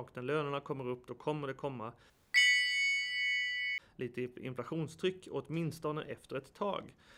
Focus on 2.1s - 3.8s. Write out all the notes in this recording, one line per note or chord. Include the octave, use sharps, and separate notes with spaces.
B6 C#7 F#7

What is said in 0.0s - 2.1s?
och när lönerna kommer upp då kommer det komma